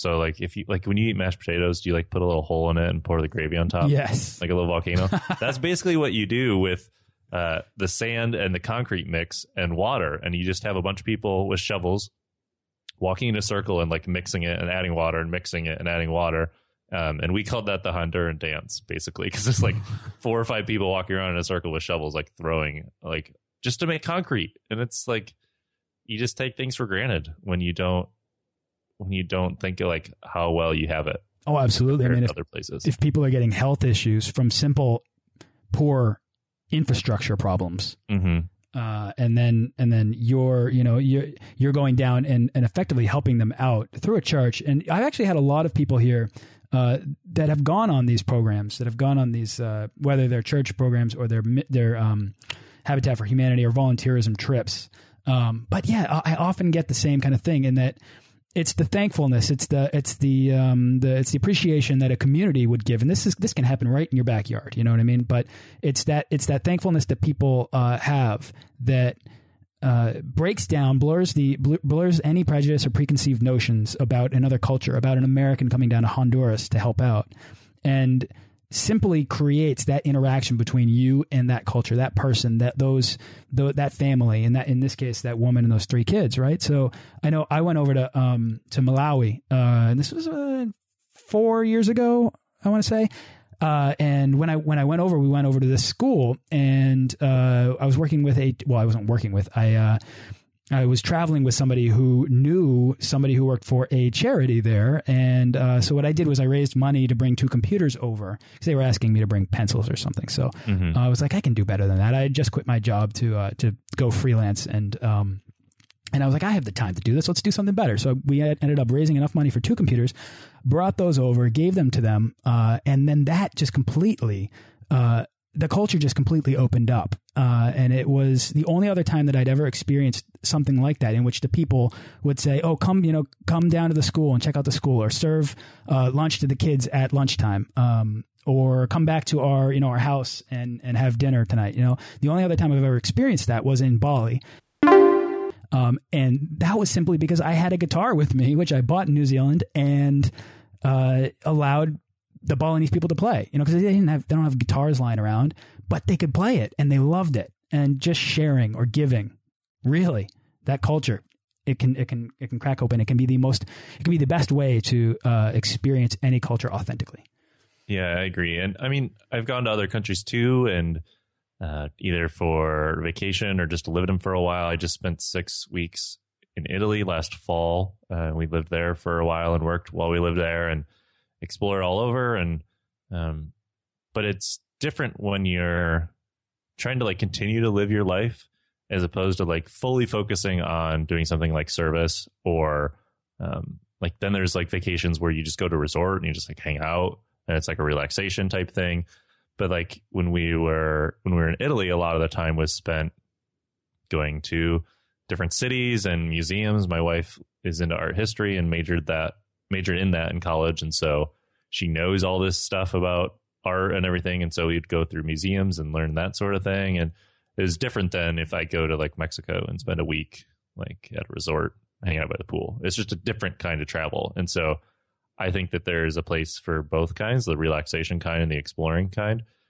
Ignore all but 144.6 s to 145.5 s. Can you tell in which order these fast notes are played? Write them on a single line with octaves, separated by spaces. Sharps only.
D4 F4 G4